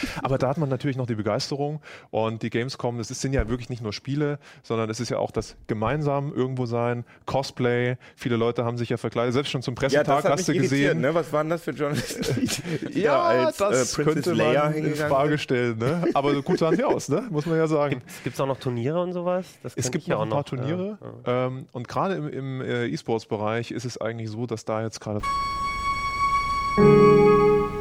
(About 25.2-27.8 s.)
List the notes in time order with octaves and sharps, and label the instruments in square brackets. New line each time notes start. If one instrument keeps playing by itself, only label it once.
[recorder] C#6
[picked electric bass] D3 F#3 G#3 [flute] G#4